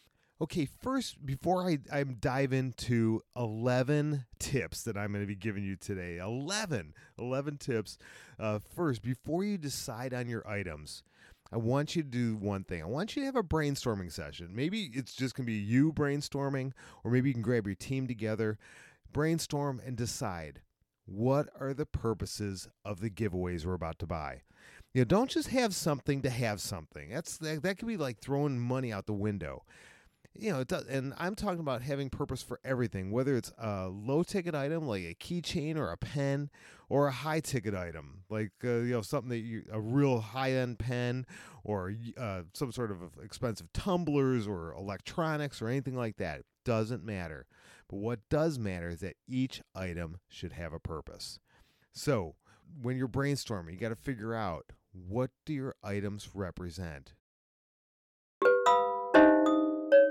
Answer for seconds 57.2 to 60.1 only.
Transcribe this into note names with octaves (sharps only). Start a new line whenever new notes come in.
G4 B4
F5 B5 D#6 E6
D4 D#4 G4 C5 D#5 E5
D#6
C#5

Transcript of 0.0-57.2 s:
Okay, first, before I, I dive into 11 tips that I'm going to be giving you today, 11, 11 tips. Uh, first, before you decide on your items, I want you to do one thing. I want you to have a brainstorming session. Maybe it's just going to be you brainstorming, or maybe you can grab your team together, brainstorm, and decide what are the purposes of the giveaways we're about to buy. You know, don't just have something to have something. That's that, that could be like throwing money out the window you know, it does, and I'm talking about having purpose for everything, whether it's a low ticket item like a keychain or a pen, or a high ticket item like uh, you know something that you a real high end pen, or uh, some sort of expensive tumblers or electronics or anything like that. Doesn't matter. But what does matter is that each item should have a purpose. So when you're brainstorming, you got to figure out what do your items represent.